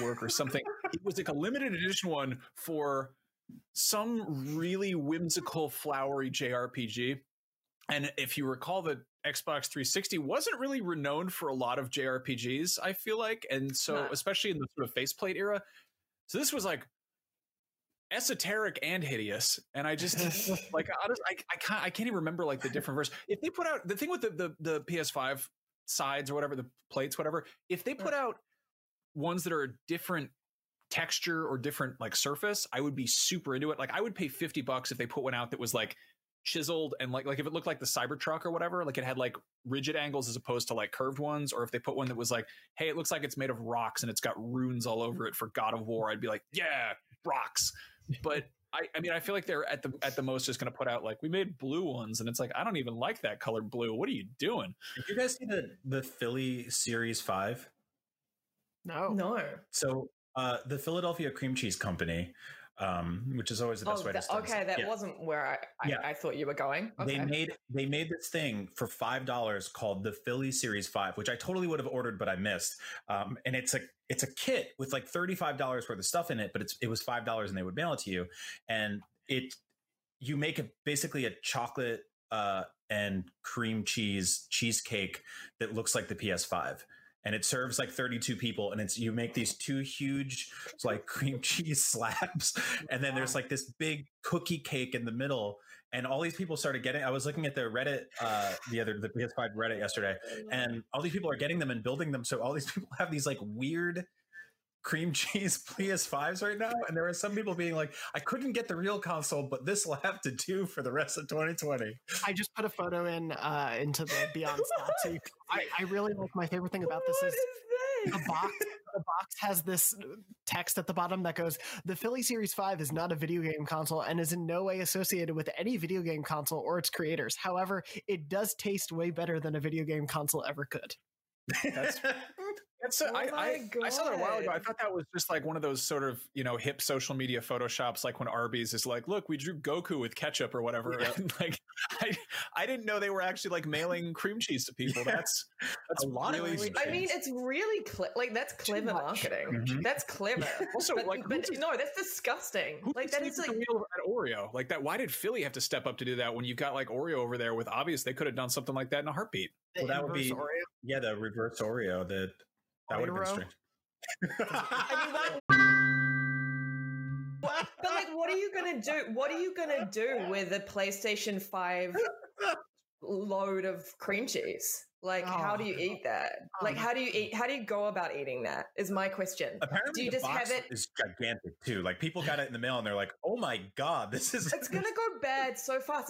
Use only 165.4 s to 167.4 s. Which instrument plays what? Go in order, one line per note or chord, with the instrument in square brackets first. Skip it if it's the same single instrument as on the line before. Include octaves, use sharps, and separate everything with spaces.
[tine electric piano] C#3 C4 B6 [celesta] D6 G6